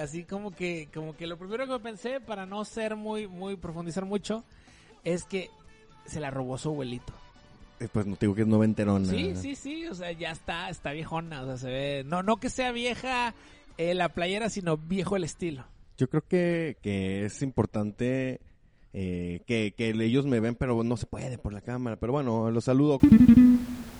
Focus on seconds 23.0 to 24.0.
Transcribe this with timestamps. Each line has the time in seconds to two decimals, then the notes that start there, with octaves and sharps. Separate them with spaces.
23.03 D4
23.12 A3
23.20 B3
23.28 A#3
23.37 B3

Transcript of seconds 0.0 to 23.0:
Así como que, como que lo primero que me pensé, para no ser muy, muy, profundizar mucho, es que se la robó su abuelito. Eh, Pues no te digo que es noventerona. Sí, sí, sí, o sea, ya está, está viejona, o sea, se ve, no, no que sea vieja eh, la playera, sino viejo el estilo. Yo creo que, que es importante eh, que, que ellos me ven, pero no se puede por la cámara. Pero bueno, los saludo.